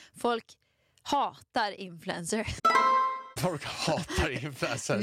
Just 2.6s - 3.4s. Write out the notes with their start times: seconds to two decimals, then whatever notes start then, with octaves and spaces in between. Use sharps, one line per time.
2.65 E5
2.70 B5
2.75 C5